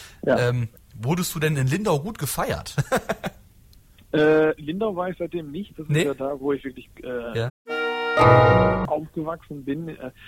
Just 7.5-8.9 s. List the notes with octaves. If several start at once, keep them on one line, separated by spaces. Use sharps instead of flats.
D#3 B3 A#4
G#1 B2 E3 F3 D#5
F#3